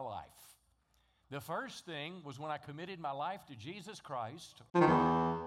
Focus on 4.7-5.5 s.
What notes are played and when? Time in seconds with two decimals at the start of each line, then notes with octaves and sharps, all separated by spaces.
4.75 F3
4.81 D#3
4.87 E2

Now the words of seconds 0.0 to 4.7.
life. The first thing was when I committed my life to Jesus Christ.